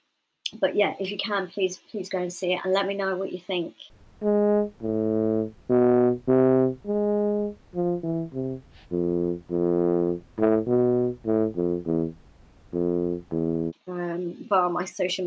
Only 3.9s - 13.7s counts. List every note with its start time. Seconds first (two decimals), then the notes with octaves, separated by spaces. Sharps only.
4.23 G#3
4.82 A2
5.70 B2
6.28 C3
6.87 G#3
7.75 F3
8.03 E3
8.33 C3
8.91 F2
9.50 F2
10.39 A2
10.67 B2
11.26 A2
11.56 F2
11.86 E2
12.73 F2
13.31 E2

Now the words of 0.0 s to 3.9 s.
but yeah, if you can, please please go and see it and let me know what you think